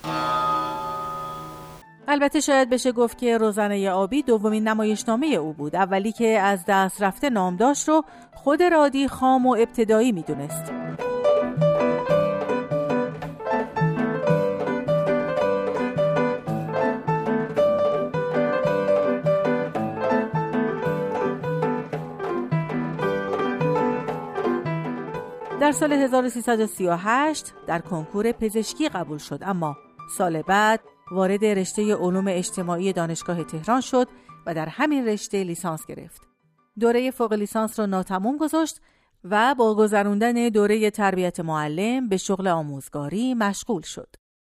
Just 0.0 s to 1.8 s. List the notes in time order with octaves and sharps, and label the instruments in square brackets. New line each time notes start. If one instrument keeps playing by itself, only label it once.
[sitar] D#2 B2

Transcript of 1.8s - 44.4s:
البته شاید بشه گفت که روزنه آبی دومین نمایشنامه او بود. اولی که از دست رفته نام داشت رو خود رادی خام و ابتدایی می‌دونست. در سال 1338 در کنکور پزشکی قبول شد اما سال بعد وارد رشته علوم اجتماعی دانشگاه تهران شد و در همین رشته لیسانس گرفت. دوره فوق لیسانس را ناتموم گذاشت و با گذراندن دوره تربیت معلم به شغل آموزگاری مشغول شد.